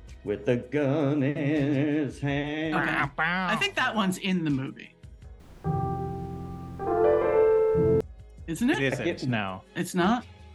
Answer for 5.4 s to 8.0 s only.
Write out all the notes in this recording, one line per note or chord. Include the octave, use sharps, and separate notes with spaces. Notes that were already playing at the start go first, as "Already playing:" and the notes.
F2 C3 E3 G4
G4
F4 A4
B4 D5
A4 C5
F2 C3 E3 A3